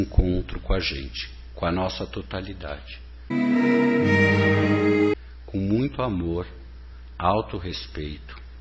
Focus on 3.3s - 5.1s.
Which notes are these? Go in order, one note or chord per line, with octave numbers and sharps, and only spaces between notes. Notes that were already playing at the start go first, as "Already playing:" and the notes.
Already playing: C#3 G#3 B3 E4
A#4
G2 D#3 G#3 D#4 A#4
G#4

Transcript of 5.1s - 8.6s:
com muito amor, autorrespeito